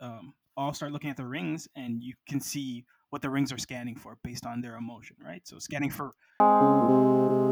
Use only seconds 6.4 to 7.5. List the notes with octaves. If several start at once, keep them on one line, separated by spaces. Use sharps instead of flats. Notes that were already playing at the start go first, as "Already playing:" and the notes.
Already playing: G#3 C4
C#3
A#2
C3
C3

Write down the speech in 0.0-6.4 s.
Um, all start looking at the rings, and you can see what the rings are scanning for based on their emotion, right? So scanning for